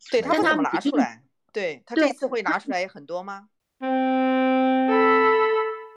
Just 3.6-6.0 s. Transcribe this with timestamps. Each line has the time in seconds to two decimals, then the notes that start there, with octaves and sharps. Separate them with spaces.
3.82 C4
4.89 A4 B5